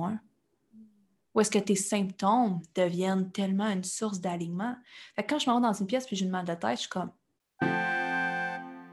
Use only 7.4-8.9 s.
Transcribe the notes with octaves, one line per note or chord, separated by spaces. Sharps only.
F3 A3 C4 C5 F#5 G5 A5